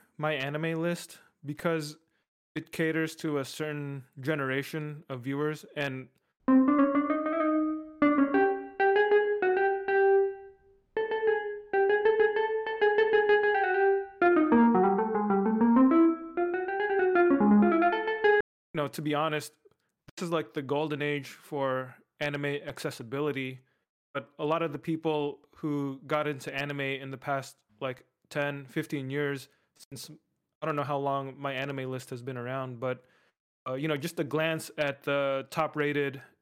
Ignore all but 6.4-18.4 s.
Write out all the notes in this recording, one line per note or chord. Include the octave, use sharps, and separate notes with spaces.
C4
D4
C#4
D4
D#4
D#4
E4
D#4
D4
C#4
G4
G4
G#4
G#4
F#4
G4
G4
A4
A4
G#4
G4
G#4
A4
G#4
A4
A4
G#4
A4
G#4
G#4
G#4
G4
F#4
G4
F4
D#4
A#3
F#3
G3
A3
G#3
G3
A3
A#3
C4
E4
F4
F#4
G4
G#4
G4
F#4
F4
C#4
G#3
G#3
F4
E4
F4
A4
A4
G#4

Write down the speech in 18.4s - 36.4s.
you know, to be honest, this is like the golden age for anime accessibility. But a lot of the people who got into anime in the past like 10, 15 years, since I don't know how long my anime list has been around, but uh, you know, just a glance at the top rated